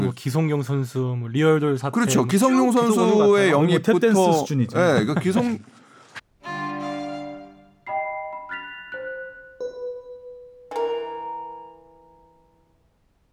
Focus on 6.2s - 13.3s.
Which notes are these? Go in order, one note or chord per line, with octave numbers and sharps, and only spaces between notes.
D3 G3 F4
F5
D#5 G5 B5 C7
B5
F6 F#6 A6 B6 F7
C5 F#6
B4
E3 A#4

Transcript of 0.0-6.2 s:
뭐 기성용 선수, 뭐 리얼돌 사태 그렇죠. 뭐 기성용 선수의. 영입 영입부터 탭댄스 수준이죠. 예, 그 기성